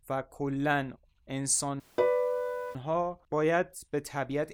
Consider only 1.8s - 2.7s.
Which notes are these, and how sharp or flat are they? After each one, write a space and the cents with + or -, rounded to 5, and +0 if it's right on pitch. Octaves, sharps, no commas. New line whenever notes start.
B4 +5 D5 +0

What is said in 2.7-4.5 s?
ها باید به طبیعت